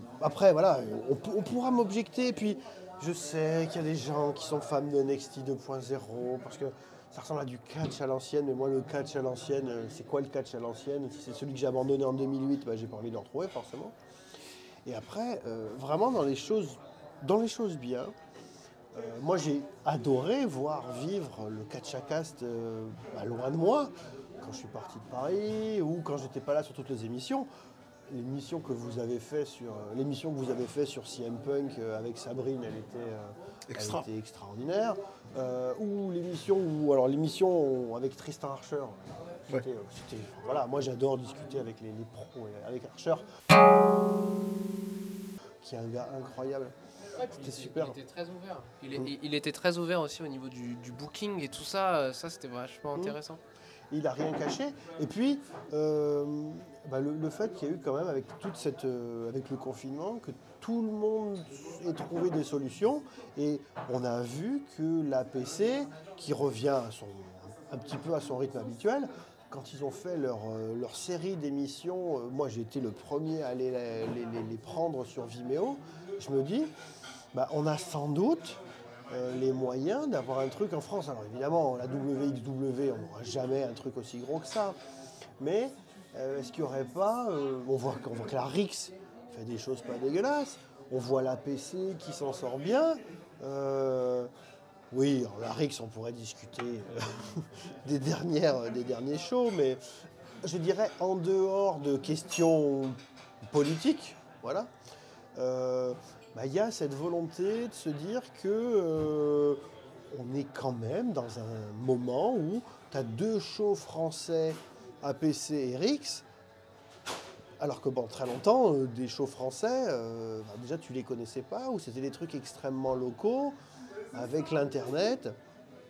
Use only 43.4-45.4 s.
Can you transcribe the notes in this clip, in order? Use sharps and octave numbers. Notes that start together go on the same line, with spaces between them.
F#3 G#3 G4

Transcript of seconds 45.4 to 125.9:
qui est un gars incroyable. C'était super. Il était très ouvert. Il, est- il- il était très ouvert aussi au niveau du, du booking et tout ça. Ça, c'était vachement intéressant. Il n'a rien caché. Et puis, euh, bah, le, fait qu'il y a eu quand même, avec, toute cette, euh, avec le confinement, que tout le monde ait trouvé des solutions. Et on a vu que l'APC, qui revient à son, un petit peu à son rythme habituel, quand ils ont fait leur, euh, leur série d'émissions, moi j'ai été le premier à aller les prendre sur Vimeo, je me dis, bah, on a sans doute euh, les moyens d'avoir un truc en France. Alors évidemment, la WXW, on n'aura jamais un truc aussi gros que ça. Mais euh, est-ce qu'il n'y aurait pas... euh, on, voit, voit que la Rix fait des choses pas dégueulasses. On voit la PC qui s'en sort bien. Oui, la Rix, on pourrait discuter des, dernières, des derniers shows, mais je dirais en dehors de questions politiques, voilà, bah, il y a cette volonté de se dire que euh, on est quand même dans un moment où tu as deux shows français, APC et Rix, alors que pendant très longtemps, euh, des shows français, euh, bah, déjà tu les connaissais pas, ou c'était des trucs extrêmement locaux, avec l'internet.